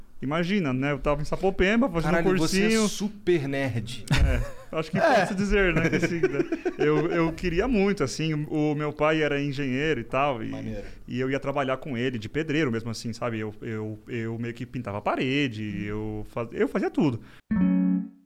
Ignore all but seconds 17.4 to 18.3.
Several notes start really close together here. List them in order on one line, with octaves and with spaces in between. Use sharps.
A3 F#3 C#4